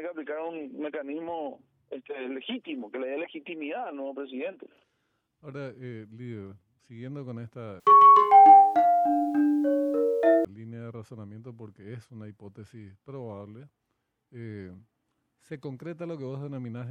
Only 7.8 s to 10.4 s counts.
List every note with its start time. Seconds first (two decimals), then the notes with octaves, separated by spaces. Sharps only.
7.87 G#4 C#6
8.01 C#6
8.16 G#4 C6
8.31 G5
8.46 D#4 G5
8.76 D#4 F5
9.05 D4
9.35 D4
9.64 C#5
9.94 A#4
10.23 E4 E5